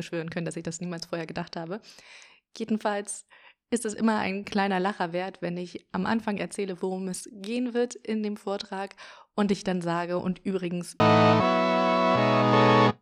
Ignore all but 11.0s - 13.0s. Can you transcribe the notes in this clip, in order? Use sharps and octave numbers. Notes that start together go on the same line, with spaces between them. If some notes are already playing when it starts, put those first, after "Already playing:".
Already playing: A2 E3 A3 D#4 D#5 F#5
F#3 B3 E4 C#5 E5
B2 G#3 D#4
A4 C#5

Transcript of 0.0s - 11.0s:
schwören können, dass ich das niemals vorher gedacht habe. Jedenfalls ist es immer ein kleiner Lacher wert, wenn ich am Anfang erzähle, worum es gehen wird in dem Vortrag und ich dann sage, und übrigens